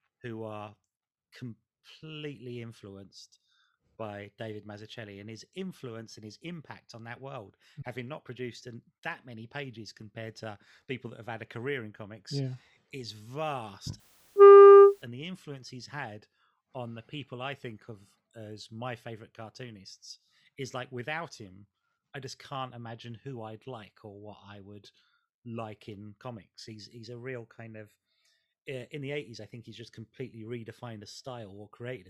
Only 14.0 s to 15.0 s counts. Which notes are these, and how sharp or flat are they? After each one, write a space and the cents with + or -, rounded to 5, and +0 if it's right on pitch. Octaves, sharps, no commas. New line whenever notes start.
G4 +30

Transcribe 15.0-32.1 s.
And the influence he's had on the people I think of as my favorite cartoonists is like without him, I just can't imagine who I'd like or what I would like in comics. He's he's a real kind of uh, in the 80s i think he's just completely redefined a style or created a